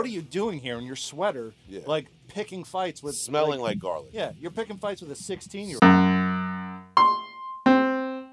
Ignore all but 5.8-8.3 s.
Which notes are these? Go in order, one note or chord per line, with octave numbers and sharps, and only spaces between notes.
F#2
C6
C4